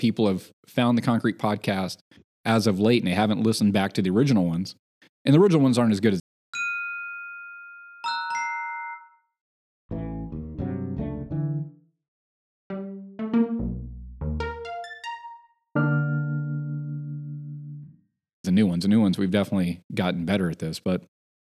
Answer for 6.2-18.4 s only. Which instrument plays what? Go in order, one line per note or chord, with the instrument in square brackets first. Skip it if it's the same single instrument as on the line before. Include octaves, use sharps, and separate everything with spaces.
[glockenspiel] F6 D#7
A#5 E6 F#6
A#5 C7
[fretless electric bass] A1 E3
D#2
G2 C3 F#3
F1 C#2 A3 D4
D3 E3
[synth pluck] G3
A3
A#3
B1
D#2
A#4
F5
A6
A#5
[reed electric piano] D3 A#3 D4 F6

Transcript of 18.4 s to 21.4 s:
the new ones. The new ones we've definitely gotten better at this. But